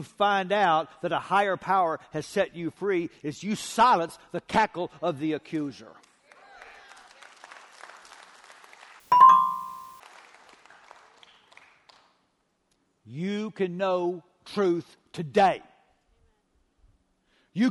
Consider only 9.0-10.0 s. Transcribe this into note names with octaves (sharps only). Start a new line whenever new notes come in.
B5
C6
D6